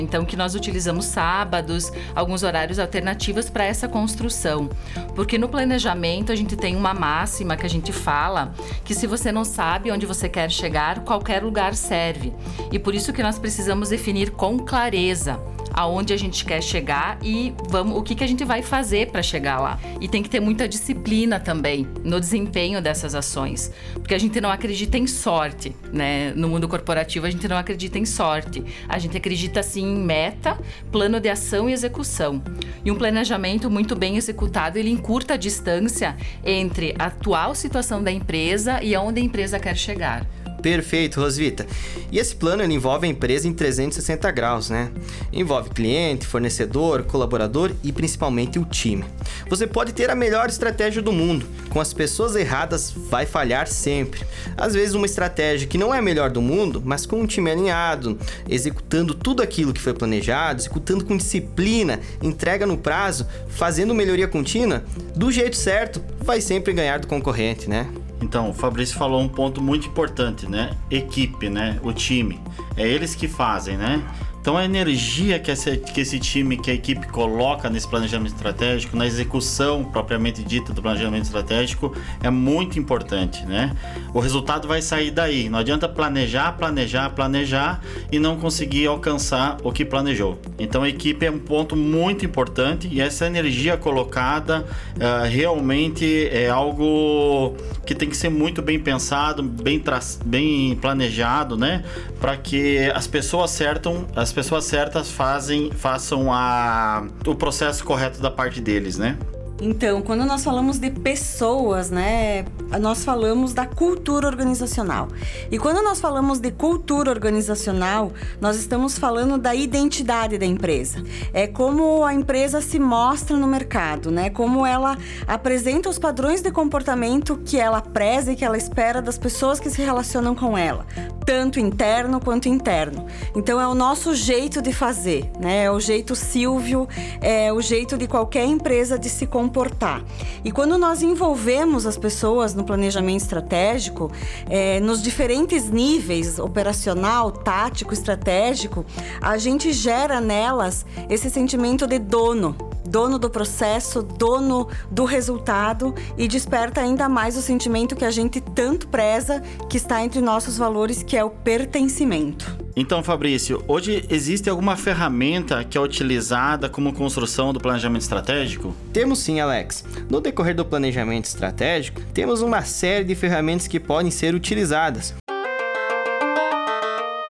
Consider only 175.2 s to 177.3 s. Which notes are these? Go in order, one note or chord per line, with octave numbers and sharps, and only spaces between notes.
C#4 G4
B3 C5
A#3
A3
A#3
A#3
D4
D#4
D4 D#5
A3
A3
A#3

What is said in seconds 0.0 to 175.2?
Então que nós utilizamos sábados, alguns horários alternativos para essa construção. Porque no planejamento a gente tem uma máxima que a gente fala que se você não sabe onde você quer chegar, qualquer lugar serve. E por isso que nós precisamos definir com clareza aonde a gente quer chegar e vamos o que, que a gente vai fazer para chegar lá. E tem que ter muita disciplina também no desempenho dessas ações, porque a gente não acredita em sorte, né? No mundo corporativo a gente não acredita em sorte. A gente acredita sim em meta, plano de ação e execução. E um planejamento muito bem executado, ele encurta a distância entre a atual situação da empresa e aonde a empresa quer chegar. Perfeito, Rosvita. E esse plano envolve a empresa em 360 graus, né? Envolve cliente, fornecedor, colaborador e principalmente o time. Você pode ter a melhor estratégia do mundo, com as pessoas erradas vai falhar sempre. Às vezes uma estratégia que não é a melhor do mundo, mas com um time alinhado, executando tudo aquilo que foi planejado, executando com disciplina, entrega no prazo, fazendo melhoria contínua, do jeito certo, vai sempre ganhar do concorrente, né? Então, o Fabrício falou um ponto muito importante, né? Equipe, né? O time. É eles que fazem, né? Então a energia que esse, que esse time, que a equipe coloca nesse planejamento estratégico, na execução propriamente dita do planejamento estratégico, é muito importante, né? O resultado vai sair daí. Não adianta planejar, planejar, planejar e não conseguir alcançar o que planejou. Então a equipe é um ponto muito importante e essa energia colocada uh, realmente é algo que tem que ser muito bem pensado, bem, bem planejado, né? Para que as pessoas acertam, as as pessoas certas fazem, façam a, o processo correto da parte deles, né? Então, quando nós falamos de pessoas, né, nós falamos da cultura organizacional. E quando nós falamos de cultura organizacional, nós estamos falando da identidade da empresa. É como a empresa se mostra no mercado, né? Como ela apresenta os padrões de comportamento que ela preza e que ela espera das pessoas que se relacionam com ela, tanto interno quanto interno. Então é o nosso jeito de fazer, né? É o jeito Silvio, é o jeito de qualquer empresa de se comportar. E quando nós envolvemos as pessoas no planejamento estratégico, é, nos diferentes níveis operacional, tático, estratégico, a gente gera nelas esse sentimento de dono, dono do processo, dono do resultado e desperta ainda mais o sentimento que a gente tanto preza, que está entre nossos valores, que é o pertencimento. Então, Fabrício, hoje existe alguma ferramenta que é utilizada como construção do planejamento estratégico? Temos sim, Alex. No decorrer do planejamento estratégico, temos uma série de ferramentas que podem ser utilizadas.